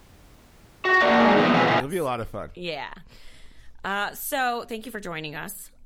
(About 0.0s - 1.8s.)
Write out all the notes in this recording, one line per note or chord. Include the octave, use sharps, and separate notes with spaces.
F#4
A#3 A4 A#4 D5 F#5
G#3 A3 C4 D#4 G#4
B2 E3 F3 B3 C4
C3 F3 F#4 A4 B4 G#5
A#2 C#3 F3 C#4 E4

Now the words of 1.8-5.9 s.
It'll be a lot of fun. Yeah. Uh, so thank you for joining us.